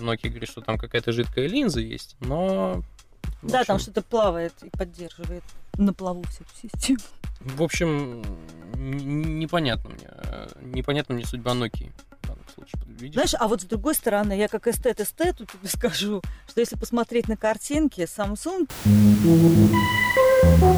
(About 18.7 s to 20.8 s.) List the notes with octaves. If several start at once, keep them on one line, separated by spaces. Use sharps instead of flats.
G#2
E3
G#2
B5
C5
E2
F#4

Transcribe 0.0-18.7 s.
Nokia говорит, что там какая-то жидкая линза есть, но... Да, там общем, что-то плавает и поддерживает на плаву всю эту систему. В общем, непонятно мне. э, Непонятна мне судьба Nokia в данном случае. Видишь? Знаешь, а вот с другой стороны, я как эстет-эстет тут тебе скажу, что если посмотреть на картинки, Samsung